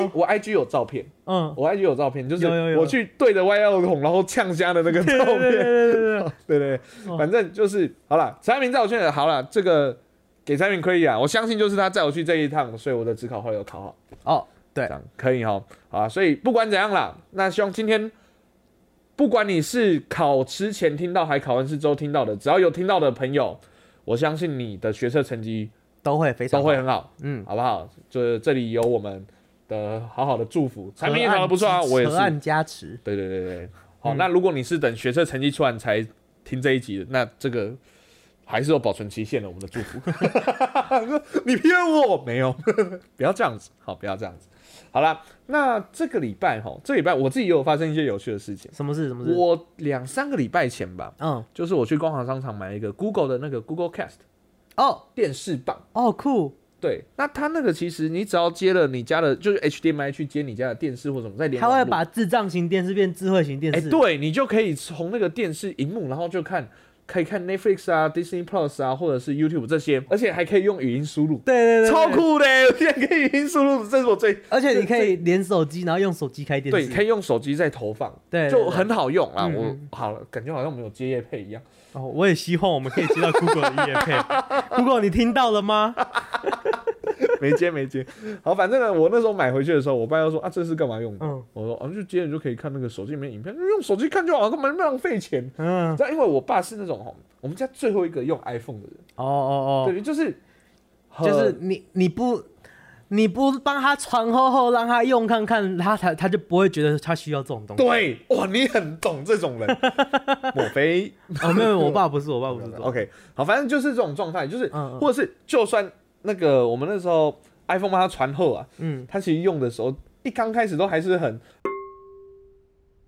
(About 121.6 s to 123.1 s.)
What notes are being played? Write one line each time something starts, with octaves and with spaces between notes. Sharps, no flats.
G4